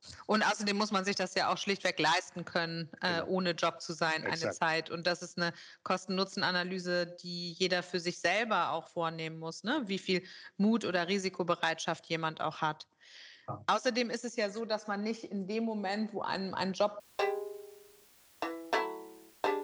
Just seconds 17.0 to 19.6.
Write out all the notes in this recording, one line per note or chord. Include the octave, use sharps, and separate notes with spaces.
G3 G#3 G5
E3
F#3 A3 E4
G3 G#3 D4